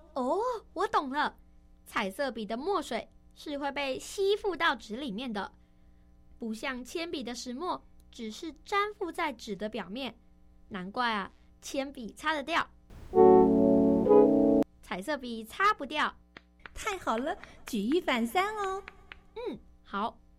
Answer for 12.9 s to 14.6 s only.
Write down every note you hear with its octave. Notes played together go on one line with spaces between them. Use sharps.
A2 F#3 A3 C#4 F#4 A4
D#3 A3 C#4 G#4 B4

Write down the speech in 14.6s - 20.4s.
彩色笔擦不掉。太好了，举一反三哦。嗯，好，